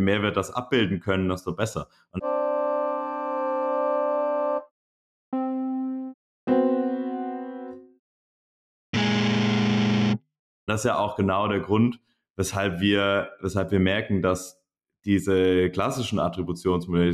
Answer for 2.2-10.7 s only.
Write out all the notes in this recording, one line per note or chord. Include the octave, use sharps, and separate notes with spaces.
C4 D4 C5 D5
C4
B3 C4 F#4
A#2 G#3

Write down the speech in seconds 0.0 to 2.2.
mehr wir das abbilden können, desto besser. Und